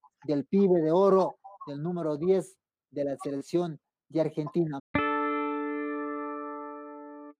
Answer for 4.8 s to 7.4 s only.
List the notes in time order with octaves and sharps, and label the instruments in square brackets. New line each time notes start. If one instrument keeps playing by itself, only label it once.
[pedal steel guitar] D4 A4